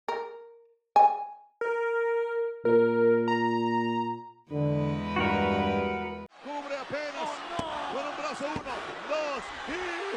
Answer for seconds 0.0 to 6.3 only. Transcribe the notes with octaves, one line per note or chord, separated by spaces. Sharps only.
A#4
G#5
A#4
A#2 A#4
A#5
E2 D3 G#3 B4
G2 F#4 A#4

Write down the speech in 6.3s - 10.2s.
Cubre apenas con un brazo uno, dos y...